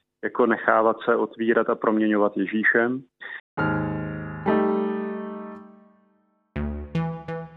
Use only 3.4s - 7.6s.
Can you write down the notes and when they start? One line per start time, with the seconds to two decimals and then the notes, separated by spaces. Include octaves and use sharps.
3.57 D#2 G#2 F6
4.46 G3 A3 D#4
6.56 D2
6.95 E3
7.28 E3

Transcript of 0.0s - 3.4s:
jako nechávat se otvírat a proměňovat Ježíšem.